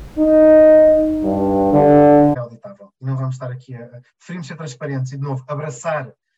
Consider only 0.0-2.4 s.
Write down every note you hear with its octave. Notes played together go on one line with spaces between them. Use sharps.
D#4
G2
D3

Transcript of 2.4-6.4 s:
é auditável. E não vamos estar aqui a. Preferimos ser transparentes e, de novo, abraçar